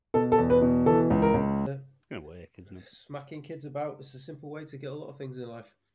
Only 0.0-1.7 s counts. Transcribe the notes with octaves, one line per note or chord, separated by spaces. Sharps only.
B2 A4
A4
E2
B4
B2
E3 A4
C#2
A#4
C#2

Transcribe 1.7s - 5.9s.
uh, It's gonna work, isn't it? smacking kids about. It's a simple way to get a lot of things in life.